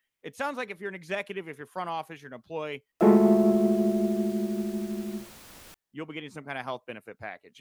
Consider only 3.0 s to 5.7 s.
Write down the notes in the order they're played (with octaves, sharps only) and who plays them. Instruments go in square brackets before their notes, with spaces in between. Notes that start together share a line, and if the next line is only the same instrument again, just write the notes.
[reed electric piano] G#3 A3 F4 F#4 E5